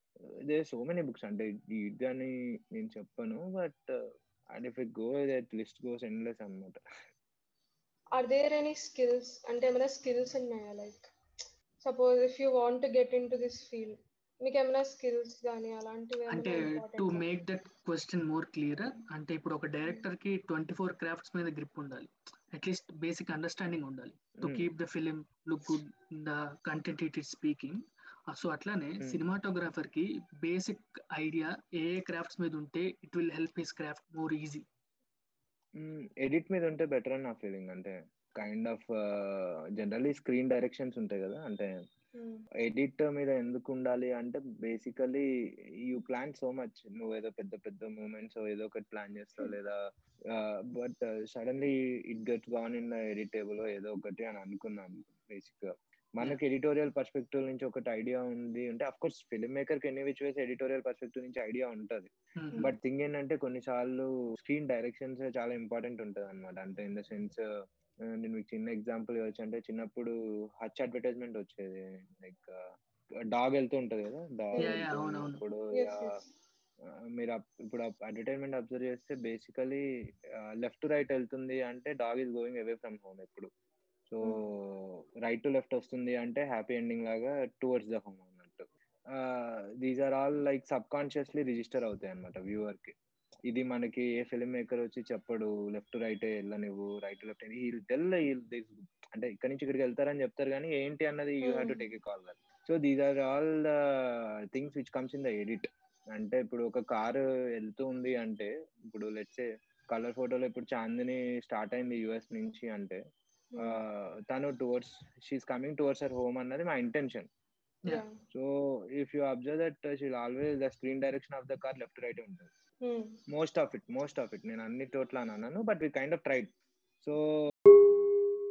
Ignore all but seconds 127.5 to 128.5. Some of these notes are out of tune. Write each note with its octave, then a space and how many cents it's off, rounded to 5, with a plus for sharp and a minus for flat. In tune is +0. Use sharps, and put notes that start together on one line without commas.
G#4 -45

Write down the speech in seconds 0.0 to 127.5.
దే సో మెనీ బుక్స్ అంటే ఇది అని నేను చెప్పను but and if it go that list goes endless అనమాట ఆర్ దేర్ ఎనీ స్కిల్స్ అంటే ఏమైనా స్కిల్స్ ఉన్నాయా like suppose if you want get into this field మీకు ఏమైనా స్కిల్స్ కానీ అలాంటివి అంటే to make that question more clear అంటే ఇప్పుడు ఒక డైరెక్టర్కి ట్వంటీ ఫోర్ క్రాఫ్ట్స్ మీద గ్రిప్ ఉండాలి. అట్లీస్ట్ బేసిక్ అండర్స్టాండింగ్ ఉండాలి. To keep the film look good the content it is speaking so అట్లానే సినిమాటోగ్రాఫర్కి బేసిక్ ఐడియా ఏ ఏ క్రాఫ్ట్స్ మీద ఉంటే it will help his craft more easy edit మీద ఉంటే బెటర్ అని నా ఫీలింగ్ అంటే kind of generally screen directions ఉంటాయి కదా. అంటే ఎడిట్ మీద ఎందుకు ఉండాలి అంటే basically you plan so much నువ్వు ఏదో పెద్ద పెద్ద మూమెంట్స్ ఏదో ఒకటి ప్లాన్ చేస్తావు లేదా but suddenly it gets gone in edit table ఏదో ఒకటి అని అనుకున్నాను బేసిక్గా మనకి ఎడిటోరియల్ పర్స్పెక్టివ్ నుంచి ఒకటి ఐడియా ఉంది అంటే అఫ్ కోర్స్ ఫిల్మ్ మేకర్కి ఎన్ని విచ్ వేస్ ఎడిటోరియల్ పర్స్పెక్టివ్ నుంచి ఐడియా ఉంటది. బట్ థింగ్ ఏంటంటే కొన్నిసార్లు స్క్రీన్ డైరెక్షన్స్ చాలా ఇంపార్టెంట్ ఉంటది అనమాట అంటే ఇన్ ద సెన్స్ నేను మీకు చిన్న ఎగ్జాంపుల్ ఇవ్వచ్చు. అంటే చిన్నప్పుడు హచ్ అడ్వర్టైజ్మెంట్ వచ్చేది. లైక్ డాగ్ వెళ్తూ ఉంటది కదా? డాగ్ Yeah, yeah, అవునవును. ఇప్పుడు మీరు ఇప్పుడు అడ్వర్టైజ్మెంట్ అబ్జర్వ్ చేస్తే బేసికలీ లెఫ్ట్ రైట్ వెళ్తుంది అంటే dog is going away from home ఎప్పుడు. సో రైట్ టు లెఫ్ట్ వస్తుంది అంటే హ్యాపీ ఎండింగ్ లాగా టువర్డ్స్ ద హోమ్ అన్నట్టు. These are all like subconsciously register అవుతాయి అనమాట వ్యూవర్కి. ఇది మనకి ఏ ఫిల్మ్ మేకర్ వచ్చి చెప్పడు లెఫ్ట్ రైట్ వెళ్ళనివ్వు రైట్ లెఫ్ట్ తెల్ల అంటే ఇక్కడ నుంచి ఇక్కడికి వెళ్తారని చెప్తారు కానీ ఏంటి అన్నది you have to take a call so these are all the things which comes in the edit అంటే ఇప్పుడు ఒక కారు వెళ్తూ ఉంది అంటే ఇప్పుడు లెట్సే కలర్ ఫోటోలో ఇప్పుడు చాందిని స్టార్ట్ అయింది యుఎస్ నుంచి అంటే ఆ, తను towards she's coming towards her home అన్నది మా intention Yeah. So if you observe that she'll always the screen direction of the car left right ఉంటుంది. Most of it most of it నేను అన్ని చోట్ల అన్నాను but we kind of tried so